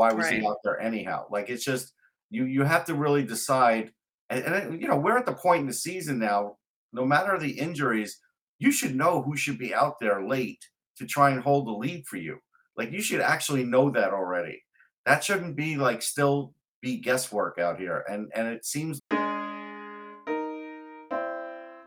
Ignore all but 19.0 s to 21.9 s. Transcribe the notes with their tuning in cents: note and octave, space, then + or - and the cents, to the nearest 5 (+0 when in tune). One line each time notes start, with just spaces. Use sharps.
G#3 +0 D4 -35 G#4 +0
D#4 +0 A#4 +0
C4 +0 E4 +30 D5 +0